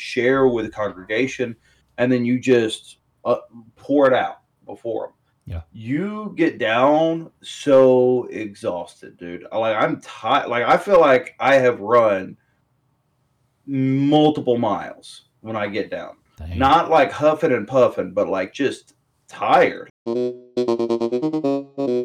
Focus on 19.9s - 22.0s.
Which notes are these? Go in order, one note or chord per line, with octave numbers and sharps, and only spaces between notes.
A#2
B2
B2
A#2
A#2
A#2
A#2
B2
D#3
D#3
C#3
C#3
B2